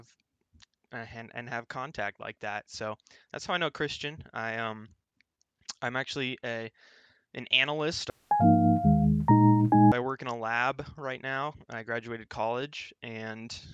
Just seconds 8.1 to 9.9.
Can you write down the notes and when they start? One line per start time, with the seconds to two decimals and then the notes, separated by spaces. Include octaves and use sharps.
8.31 G#5
8.40 G#2 F3 A#3 D#4 F5
8.84 D#2 D#3 G#3
9.28 A#2 G#3 D#4 A#5
9.72 A#2 G#3 D#4 G#5